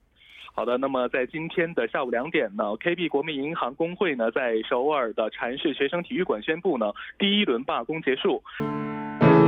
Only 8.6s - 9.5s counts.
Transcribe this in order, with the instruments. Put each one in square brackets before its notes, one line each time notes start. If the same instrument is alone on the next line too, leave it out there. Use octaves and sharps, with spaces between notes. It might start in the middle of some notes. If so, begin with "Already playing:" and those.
Already playing: [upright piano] D3 A3
C#3 E3 A3